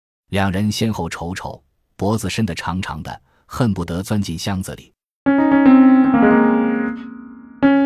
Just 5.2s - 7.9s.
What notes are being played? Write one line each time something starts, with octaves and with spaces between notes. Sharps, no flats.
C#4
D#4
C#4
C4
C4
A#3
G#3
A#3
C#4